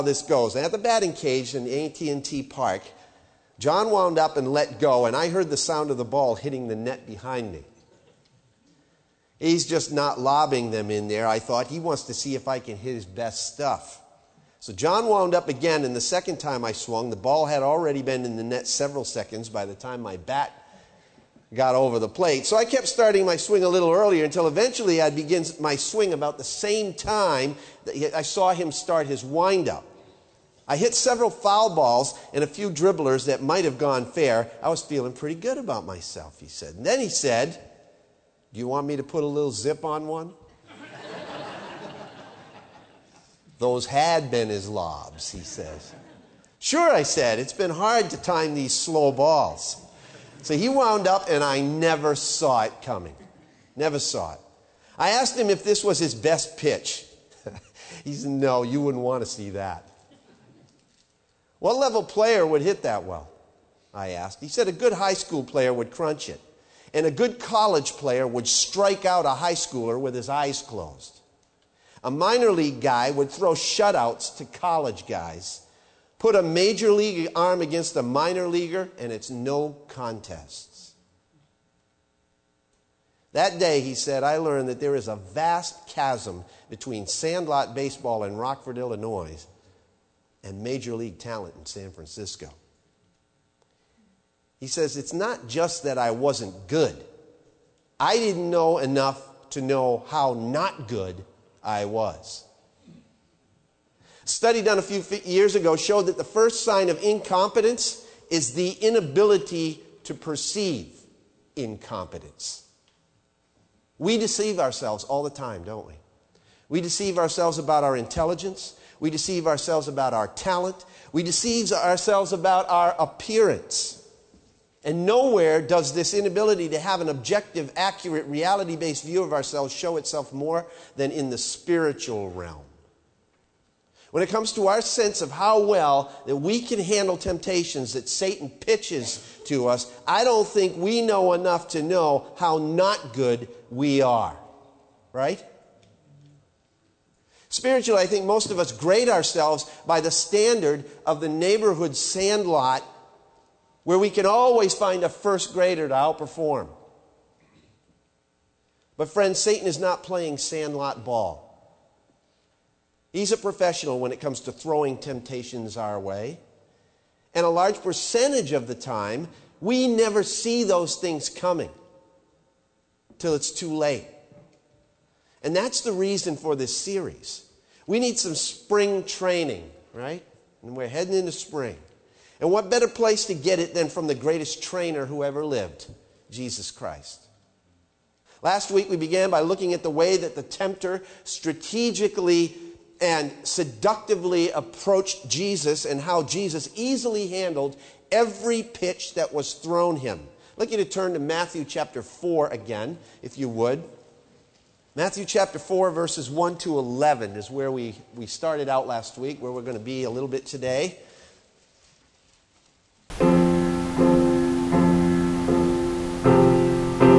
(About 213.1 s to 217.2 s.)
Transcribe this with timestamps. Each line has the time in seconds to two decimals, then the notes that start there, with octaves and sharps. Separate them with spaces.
213.20 F2 F3 C4
213.97 F2 F3 C4
214.72 F2 F3 C4
215.48 F2 F3 C4
216.24 C3 F3 C4 G4
217.00 C3 F3 C4 G4